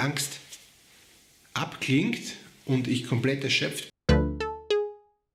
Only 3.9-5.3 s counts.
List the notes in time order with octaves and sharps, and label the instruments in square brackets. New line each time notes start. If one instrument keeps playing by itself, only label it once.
[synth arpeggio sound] D2 D3 F3 A3 B4
A4
G#4